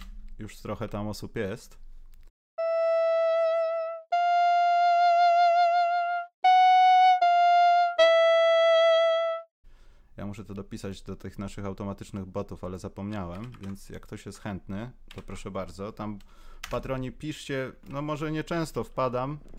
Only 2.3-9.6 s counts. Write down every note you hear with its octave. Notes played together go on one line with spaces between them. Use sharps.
E5
F5
F#5
F5
E5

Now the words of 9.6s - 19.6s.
Ja muszę to dopisać do tych naszych automatycznych botów, ale zapomniałem, więc jak ktoś jest chętny, to proszę bardzo. Tam patroni piszcie, no może nie często wpadam